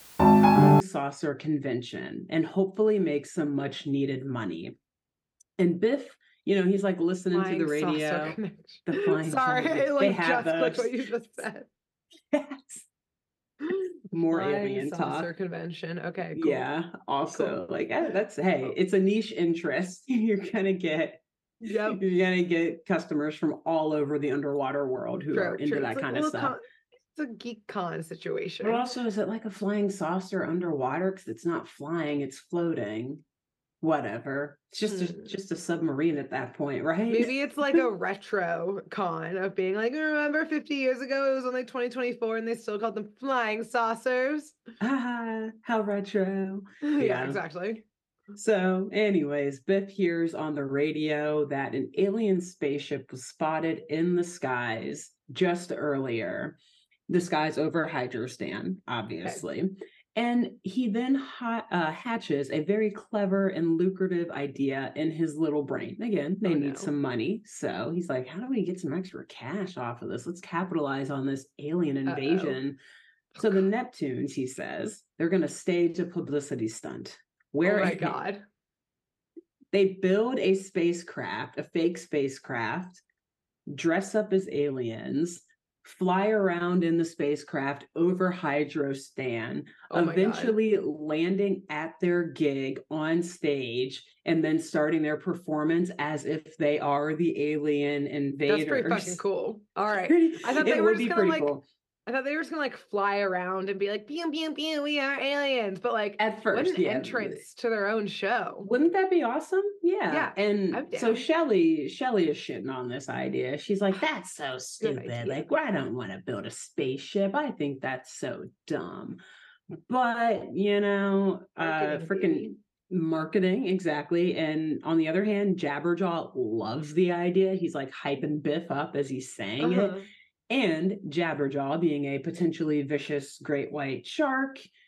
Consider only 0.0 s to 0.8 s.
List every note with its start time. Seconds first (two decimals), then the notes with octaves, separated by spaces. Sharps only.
0.19 G#1 A5
0.43 G#5
0.56 D3 G3